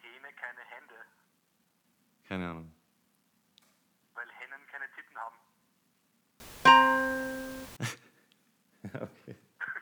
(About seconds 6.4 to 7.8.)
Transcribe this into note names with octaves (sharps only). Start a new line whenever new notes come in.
C4 A#5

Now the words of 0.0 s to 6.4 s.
Hähne keine Hände? Keine Ahnung. Weil Hennen keine Titten haben.